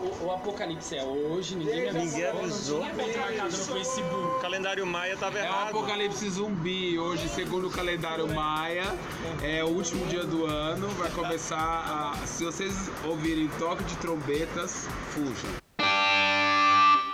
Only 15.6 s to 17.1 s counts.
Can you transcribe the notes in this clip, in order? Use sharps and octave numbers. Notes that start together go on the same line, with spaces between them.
D4 G4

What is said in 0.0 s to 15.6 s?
O, o apocalipse é hoje, ninguém avisou. Ninguém avisou. Não tinha marcado no Facebook. O calendário Maia tava É o errado. Apocalipse Zumbi. Hoje, segundo o calendário Maia, é o último dia do ano. Vai começar a. Se vocês ouvirem toque de trombetas, fujam.